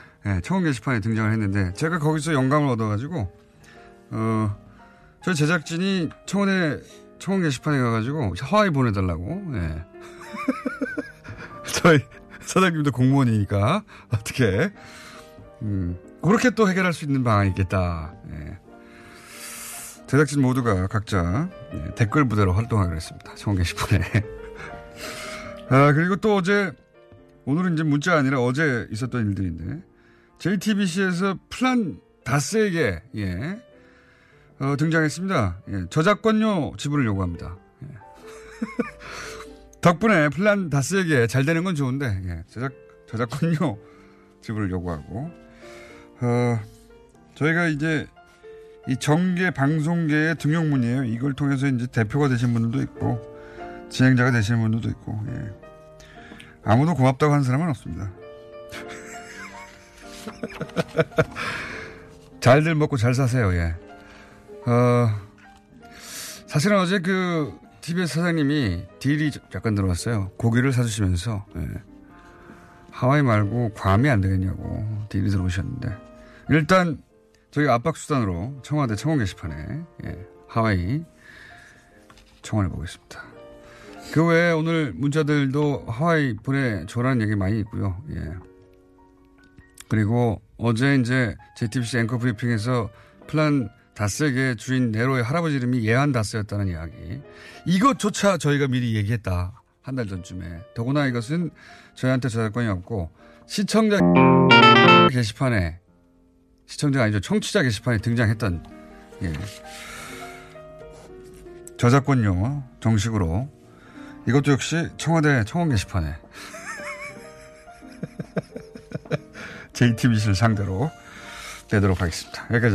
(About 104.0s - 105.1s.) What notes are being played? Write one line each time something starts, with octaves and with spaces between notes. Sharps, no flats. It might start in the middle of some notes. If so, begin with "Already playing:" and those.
Already playing: F2
C3
A#2 A#4
A4
G4
F3 A4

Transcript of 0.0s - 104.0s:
예, 청원 게시판에 등장을 했는데, 제가 거기서 영감을 얻어가지고, 어, 저희 제작진이 청와대 청원 게시판에 가가지고 하와이 보내달라고, 예. 저희 사장님도 공무원이니까, 어떻게, 음, 그렇게 또 해결할 수 있는 방안이 있겠다. 예. 제작진 모두가 각자 예, 댓글 부대로 활동하기로 했습니다. 청원 게시판에. 아, 그리고 또 어제, 오늘은 이제 문자 아니라 어제 있었던 일들인데, JTBC에서 플란 다스에게, 예, 어, 등장했습니다. 예, 저작권료 지불을 요구합니다. 예. 덕분에 플란 다스에게 잘 되는 건 좋은데 예, 저작 저작권료 지불을 요구하고 어, 저희가 이제 이 정계 방송계의 등용문이에요. 이걸 통해서 이제 대표가 되신 분들도 있고 진행자가 되시는 분들도 있고 예. 아무도 고맙다고 하는 사람은 없습니다. 잘들 먹고 잘 사세요. 예. 어, 사실은 어제 그 TBS 사장님이 딜이 약간 들어왔어요. 고기를 사주시면서 예. 하와이 말고 괌이 안 되겠냐고 딜이 들어오셨는데 일단 저희 압박 수단으로 청와대 청원 게시판에 예. 하와이 청원해 보겠습니다. 그 외에 오늘 문자들도 하와이 보내줘라는 얘기 많이 있고요. 예. 그리고 어제 이제 JTBC 앵커 브리핑에서 플란 다스에게 주인 네로의 할아버지 이름이 예한 다스였다는 이야기. 이것조차 저희가 미리 얘기했다. 한달 전쯤에. 더구나 이것은 저희한테 저작권이 없고 시청자